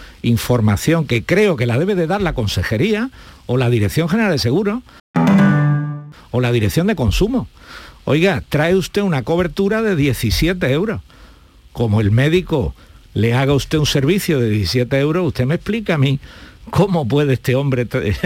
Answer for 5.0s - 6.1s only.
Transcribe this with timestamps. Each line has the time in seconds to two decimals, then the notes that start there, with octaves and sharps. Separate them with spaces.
5.16 E2
5.27 G2
5.38 D3